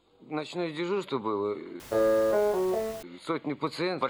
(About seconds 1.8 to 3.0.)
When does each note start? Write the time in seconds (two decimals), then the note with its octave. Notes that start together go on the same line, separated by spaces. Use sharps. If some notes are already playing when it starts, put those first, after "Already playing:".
1.91 A2
2.33 G#3
2.53 F#3
2.73 A3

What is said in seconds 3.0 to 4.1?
сотни пациентов.